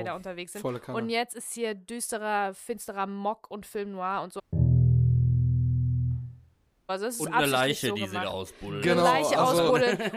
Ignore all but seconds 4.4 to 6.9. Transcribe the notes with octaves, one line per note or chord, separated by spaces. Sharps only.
E2 B2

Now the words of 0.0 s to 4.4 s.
wir da unterwegs sind. volle Kanne. Und jetzt ist hier düsterer, finsterer Mock und Film Noir und so.